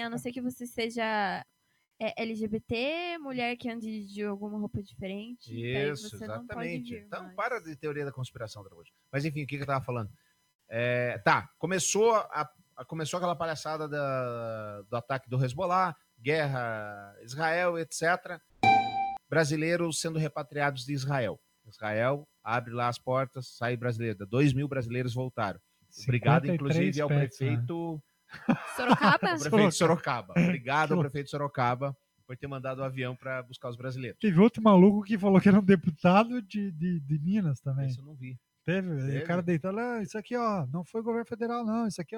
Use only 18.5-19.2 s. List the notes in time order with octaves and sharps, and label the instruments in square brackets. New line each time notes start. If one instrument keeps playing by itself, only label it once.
[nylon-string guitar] G5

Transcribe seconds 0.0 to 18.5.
A não ser que você seja é, LGBT, mulher que ande de alguma roupa diferente. Isso, você não pode exatamente. Então, mais. para de teoria da conspiração, Draújo. Mas enfim, o que, que eu tava falando? É, tá, começou, a- começou aquela palhaçada da- do ataque do Hezbollah, guerra Israel, etc.